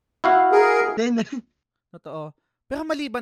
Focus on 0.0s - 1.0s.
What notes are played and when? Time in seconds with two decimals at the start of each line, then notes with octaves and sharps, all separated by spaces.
0.24 E4 F#4 F5
0.52 G#4 A#4